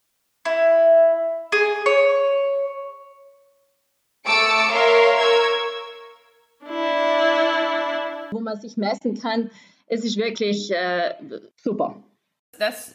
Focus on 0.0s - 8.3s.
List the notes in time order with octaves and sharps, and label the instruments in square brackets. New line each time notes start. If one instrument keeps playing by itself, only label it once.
[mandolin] E4
G#4
C#5
[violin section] A3 A5 D6 E6 C#7 D7
A#4 C#5 E5 F5 A#5 C6
A#4 C#6 E6 G#6
[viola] D4 E4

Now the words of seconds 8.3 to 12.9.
wo man sich messen kann. Es ist wirklich äh, super. Das